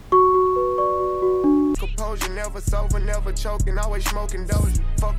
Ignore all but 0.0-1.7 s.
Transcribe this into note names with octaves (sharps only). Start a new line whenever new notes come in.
F#4 C#6
F#4
B4
D5 C#6
F#4
F#4
D4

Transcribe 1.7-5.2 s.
composure, never sober, never choking, always smoking doja. Fuck